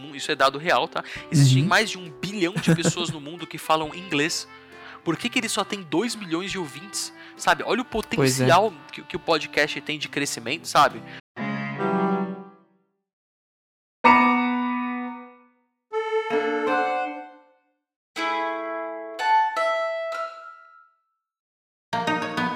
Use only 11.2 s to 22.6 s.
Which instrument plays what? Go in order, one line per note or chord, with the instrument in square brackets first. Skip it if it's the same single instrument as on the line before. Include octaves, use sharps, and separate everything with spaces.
[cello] C#3 G#3
[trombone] E3 [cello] F#3 [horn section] G3
[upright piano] B3 B4 A#5 D6 C#7 E7
[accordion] A4
[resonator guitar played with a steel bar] A#3 D4
[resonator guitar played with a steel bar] D4 [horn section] C5 F#5
[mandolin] A3 E4 G#4
F#5 A5
E5
E6 F6
[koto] A#3
D#4
C#5
B3